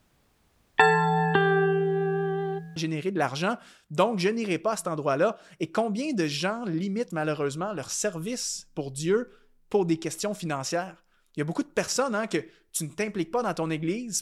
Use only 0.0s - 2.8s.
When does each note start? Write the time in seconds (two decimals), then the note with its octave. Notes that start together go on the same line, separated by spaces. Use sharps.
0.80 E3 A5 G#6
1.35 G4